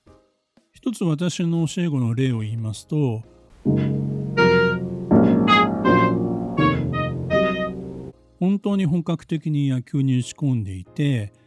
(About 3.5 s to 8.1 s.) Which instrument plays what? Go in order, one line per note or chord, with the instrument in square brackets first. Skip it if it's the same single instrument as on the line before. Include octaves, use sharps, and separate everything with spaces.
[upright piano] F#1 F#2 C#3 G#3 D#4
[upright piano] F2 C3 F#3 [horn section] A#4
[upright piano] A#1 G#2 F#3 A#3 C#4
[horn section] G#4
[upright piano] A#1 A#2 F#3 C#4 [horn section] C5
[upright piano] F1 D#2 D#3 [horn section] C#5
[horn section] D#5
[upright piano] C2 C3 F#3 [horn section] D#5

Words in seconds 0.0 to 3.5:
一つ私の教え子の例を言いますと